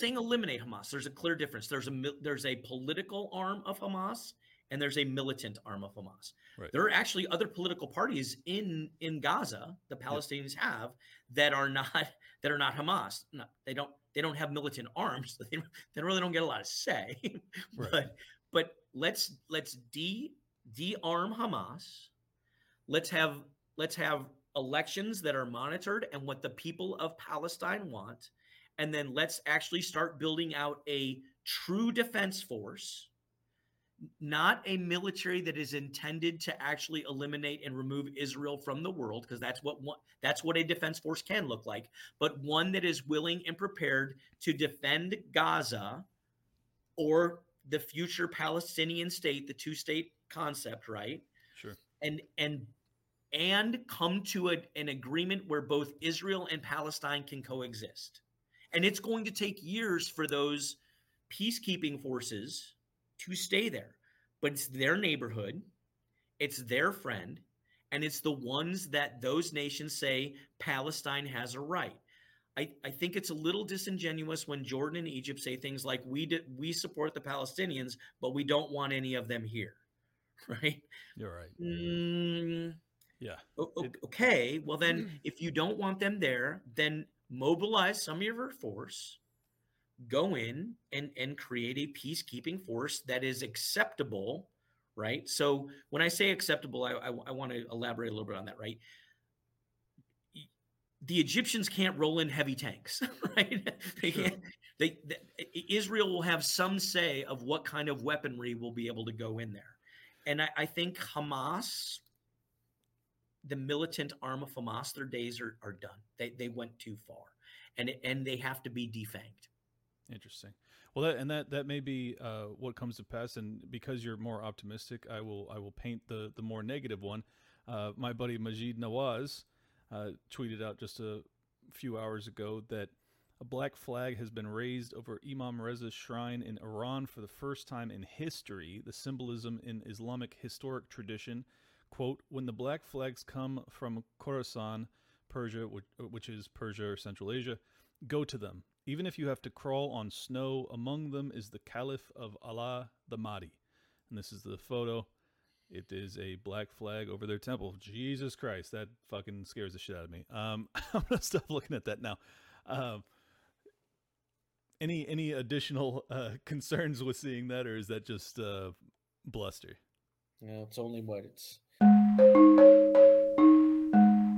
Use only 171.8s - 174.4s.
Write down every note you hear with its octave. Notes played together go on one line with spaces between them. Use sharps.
G#3
C5
D#4
C#5
C#5
D#4
G#3